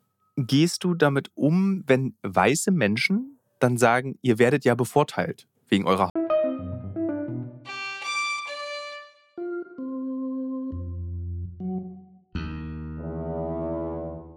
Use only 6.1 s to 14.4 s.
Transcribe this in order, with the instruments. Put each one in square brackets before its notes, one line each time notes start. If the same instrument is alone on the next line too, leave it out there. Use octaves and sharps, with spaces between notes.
[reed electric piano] E4
D#5
C4
F#2
B2
G2
E4
D4
B2
[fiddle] G4
D6
D5
[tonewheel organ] F4
C4
F2
F#3
[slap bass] D#2
[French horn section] E2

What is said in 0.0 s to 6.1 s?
gehst du damit um, wenn weiße Menschen dann sagen, ihr werdet ja bevorteilt wegen eurer